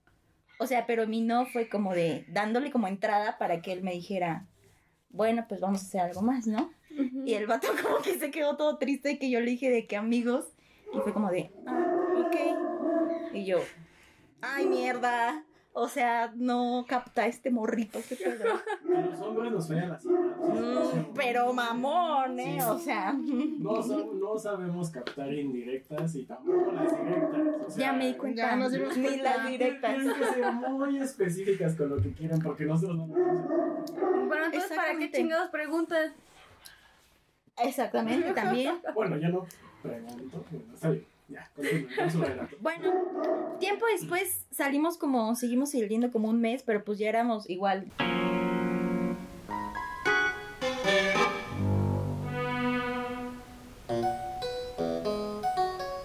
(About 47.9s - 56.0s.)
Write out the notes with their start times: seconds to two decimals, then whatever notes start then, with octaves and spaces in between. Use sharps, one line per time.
48.00 F3 F#3 A#3 C#4
49.49 G#2 A#5 B5
49.75 B5 C6 G#6
50.05 F#4 G#4 F#6 B6 C#7
50.61 B3
50.84 F#3 G3 D5
51.15 G#3 A#3 G4
51.49 G1
52.26 B3
53.89 A#2
54.03 F#5
54.42 B4
54.79 E2
55.05 G#3
55.43 F#5
55.57 F#4
55.80 C#5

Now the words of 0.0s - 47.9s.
O sea, pero mi no fue como de, dándole como entrada para que él me dijera, bueno, pues vamos a hacer algo más, ¿no? Y el vato como que se quedó todo triste que yo le dije de que amigos. Y fue como de, ah, ok. Y yo, ay, mierda. O sea, no capta este morrito, este pedo. Los hombres nos fallan las. Mm, pero mamón, ¿eh? Sí. O sea. No, sab- no sabemos captar indirectas y tampoco las directas. O sea, Ya me di cuenta. ya nos dimos Ni cuenta. las directas. Tienen que ser muy específicas con lo que quieran porque nosotros no lo vamos a Bueno, entonces, ¿para qué chingados preguntas? Exactamente, también. Bueno, yo no Bueno. Bueno, tiempo después salimos como, seguimos saliendo como un mes, pero pues ya éramos igual